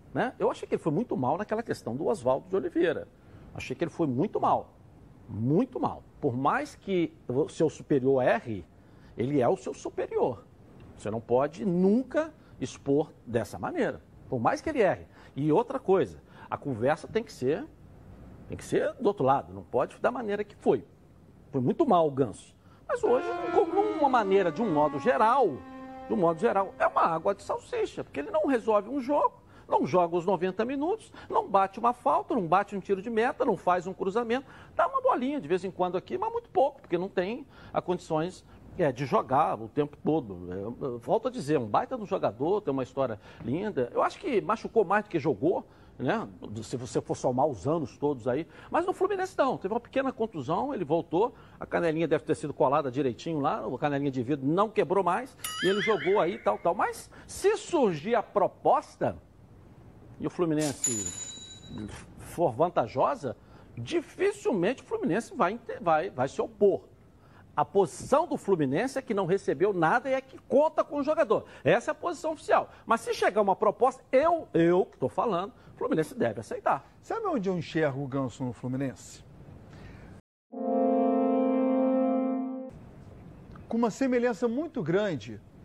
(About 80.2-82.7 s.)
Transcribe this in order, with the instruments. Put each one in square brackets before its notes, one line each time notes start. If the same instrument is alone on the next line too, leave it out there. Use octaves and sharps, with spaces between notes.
[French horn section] A3 A#3 C4